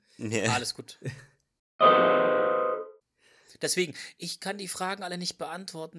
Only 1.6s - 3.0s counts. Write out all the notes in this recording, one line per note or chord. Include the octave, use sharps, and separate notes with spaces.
A4 B4 C5 D#5